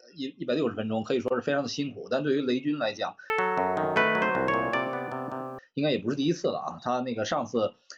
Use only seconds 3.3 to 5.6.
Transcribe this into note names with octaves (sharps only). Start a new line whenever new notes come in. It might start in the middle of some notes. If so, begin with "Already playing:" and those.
Already playing: A4
F#3
F#2
D#3
A3 B4
F#3
C5
C2
C#5
A#2
C3 D5
B3
C3
C3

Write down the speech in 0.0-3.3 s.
一一百六十分钟，可以说是非常的辛苦。但对于雷军来讲，